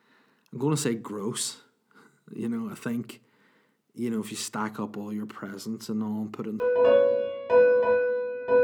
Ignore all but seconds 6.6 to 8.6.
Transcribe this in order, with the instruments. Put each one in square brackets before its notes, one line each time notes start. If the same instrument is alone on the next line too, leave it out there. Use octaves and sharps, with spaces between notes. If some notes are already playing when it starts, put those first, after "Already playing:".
Already playing: [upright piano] B4
B4
C#5
B4
B4
B4